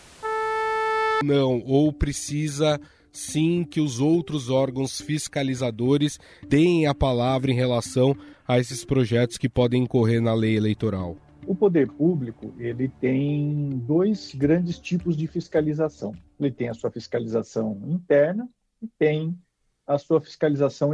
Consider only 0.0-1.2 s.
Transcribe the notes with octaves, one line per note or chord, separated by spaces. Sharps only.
A4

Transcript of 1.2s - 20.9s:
não? Ou precisa sim que os outros órgãos fiscalizadores deem a palavra em relação a esses projetos que podem incorrer na lei eleitoral? O poder público ele tem dois grandes tipos de fiscalização. Ele tem a sua fiscalização interna e tem a sua fiscalização